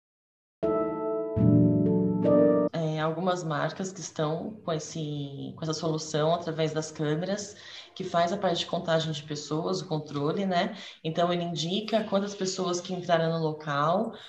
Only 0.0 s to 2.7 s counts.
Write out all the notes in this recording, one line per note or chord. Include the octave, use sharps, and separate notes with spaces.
D#4 E4 A4 E5
A#2 E3 F#3 G#3 D4
A4
B3 D4 E4 A#4 D5 D#5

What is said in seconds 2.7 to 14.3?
é, algumas marcas que estão com, esse, com essa solução através das câmeras que faz a parte de contagem de pessoas, o controle, né? Então, ele indica quantas pessoas que entraram no local,